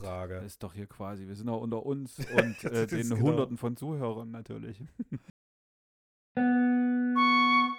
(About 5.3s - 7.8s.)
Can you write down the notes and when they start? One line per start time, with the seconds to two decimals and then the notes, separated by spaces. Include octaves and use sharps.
6.37 B3
7.16 C#6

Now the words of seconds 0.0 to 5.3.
Frage. Ist doch hier quasi, wir sind auch unter uns und äh, den genau. Hunderten von Zuhörern natürlich.